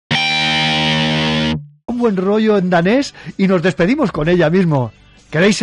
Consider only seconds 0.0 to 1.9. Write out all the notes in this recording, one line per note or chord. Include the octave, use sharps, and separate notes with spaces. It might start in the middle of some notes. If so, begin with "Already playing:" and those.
D#2 G5